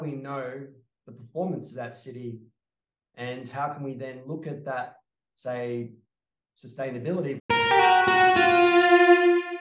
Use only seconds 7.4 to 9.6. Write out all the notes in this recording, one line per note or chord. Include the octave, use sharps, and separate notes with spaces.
A#4
G4
F#4
F#4
F4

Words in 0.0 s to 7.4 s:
we know the performance of that city? And how can we then look at that, say, sustainability? If